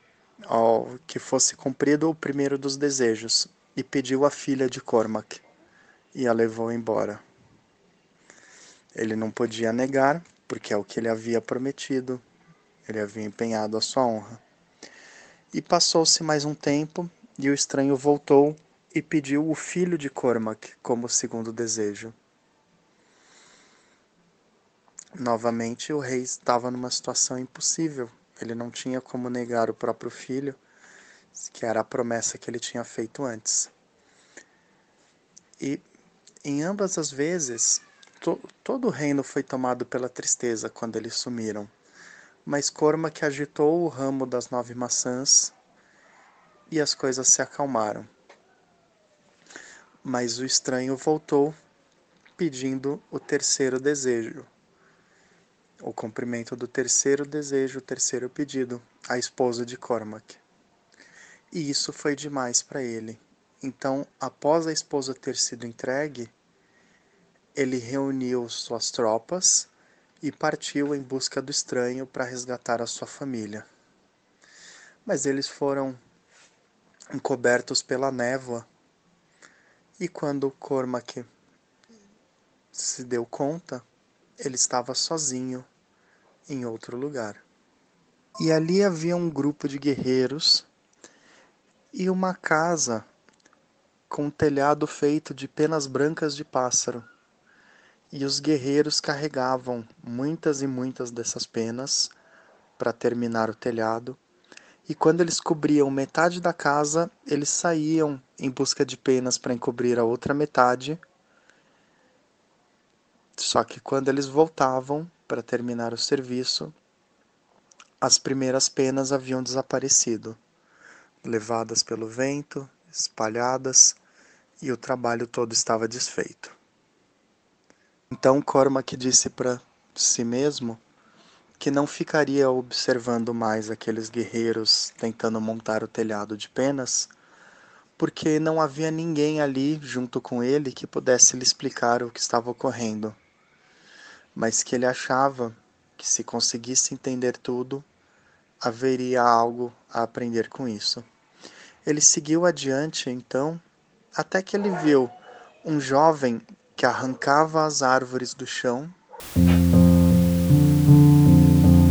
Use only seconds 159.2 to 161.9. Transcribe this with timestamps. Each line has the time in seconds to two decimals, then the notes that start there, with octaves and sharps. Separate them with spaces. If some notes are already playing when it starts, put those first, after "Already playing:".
159.36 F2
159.73 F2
160.12 F2
160.49 D3
160.88 D3
161.26 F2
161.64 F2